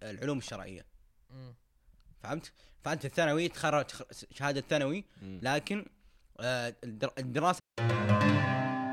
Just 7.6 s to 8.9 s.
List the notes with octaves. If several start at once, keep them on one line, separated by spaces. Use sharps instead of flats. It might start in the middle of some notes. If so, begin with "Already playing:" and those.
A#2
G#2
G#2
D3
C3